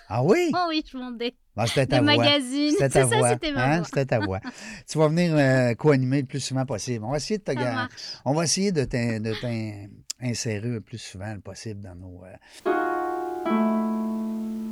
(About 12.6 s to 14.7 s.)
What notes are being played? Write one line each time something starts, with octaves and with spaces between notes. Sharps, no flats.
D#4 F4 F#4 G#4
A3 E4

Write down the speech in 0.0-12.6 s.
Ah oui? Oh oui, je vendais C'était ta voix. magazines. C'était C'est ta ça, voix. c'était ma hein? voix. C'était ta voix. tu vas venir euh, co-animer le plus souvent possible. On va essayer de te gar-. On va essayer de t'in- de t'insérer le plus souvent possible dans nos, euh,